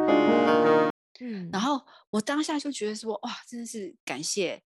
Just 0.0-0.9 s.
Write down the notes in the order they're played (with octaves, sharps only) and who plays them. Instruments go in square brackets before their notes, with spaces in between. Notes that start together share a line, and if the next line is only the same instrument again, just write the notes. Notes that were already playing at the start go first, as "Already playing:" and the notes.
Already playing: [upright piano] D#4 F#4
[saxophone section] G#3 [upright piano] D4 F4
[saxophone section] A#2 [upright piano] A#3
[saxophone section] D#3
D#3